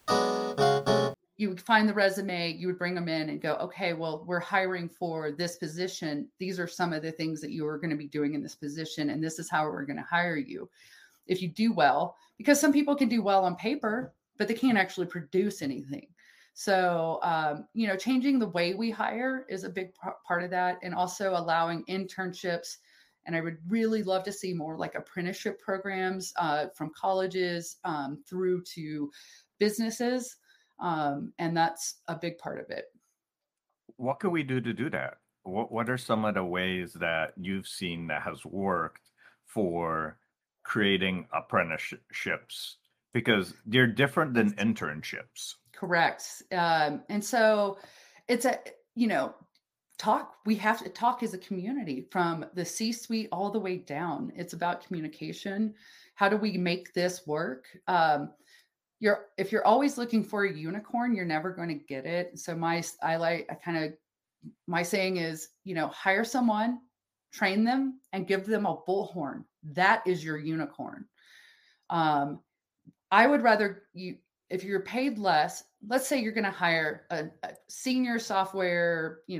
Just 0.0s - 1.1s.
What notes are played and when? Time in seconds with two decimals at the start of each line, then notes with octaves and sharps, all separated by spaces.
0.08 F#3 G#3 B3 D4 D#5
0.58 C#3 G#3 F#4 F5
0.87 C3 F#3 G#3 A3 C#4